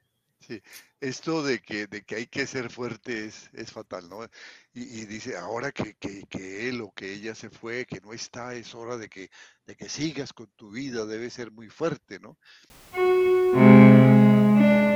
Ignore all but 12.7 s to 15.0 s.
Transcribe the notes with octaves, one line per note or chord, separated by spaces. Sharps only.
F#4
C3 G#3
G#3
D4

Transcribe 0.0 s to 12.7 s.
Sí, esto de que, de que hay que ser fuerte es, es fatal, ¿no? Y, dice, ahora que, que, él o que ella se fue, que no está, es hora de que, de que sigas con tu vida, debe ser muy fuerte, ¿no?